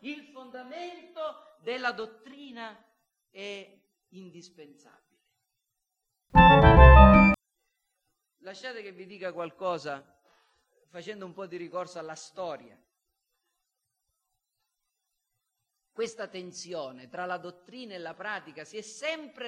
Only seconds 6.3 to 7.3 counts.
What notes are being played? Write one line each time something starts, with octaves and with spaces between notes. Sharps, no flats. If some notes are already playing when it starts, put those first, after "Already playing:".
E3 F3 C4 A5
D3 C#4
E2 A#2 E4 G5
C2 C3 C5 A5
G3 D#5
C4 D#4 D7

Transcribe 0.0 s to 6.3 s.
Il fondamento della dottrina è indispensabile.